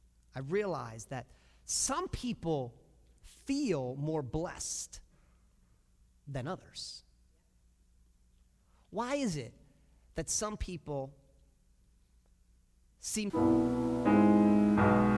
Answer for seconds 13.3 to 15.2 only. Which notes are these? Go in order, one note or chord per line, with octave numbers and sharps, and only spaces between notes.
C2 B2 B3 E4
G#2 G#3 C4 E4 G#4
B1 B2 G#3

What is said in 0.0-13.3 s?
I realized that some people feel more blessed than others. Why is it that some people seem